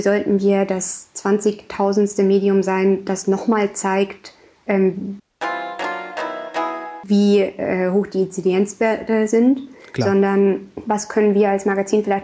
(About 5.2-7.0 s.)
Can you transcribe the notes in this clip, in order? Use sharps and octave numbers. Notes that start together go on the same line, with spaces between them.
E3 G3 C4 F4
F#3 A#3 D4 F4
D#3 F#3 B3 E4
F#3 B3 E4 G#4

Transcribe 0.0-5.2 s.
sollten wir das 20.000. Medium sein, das nochmal zeigt, ähm,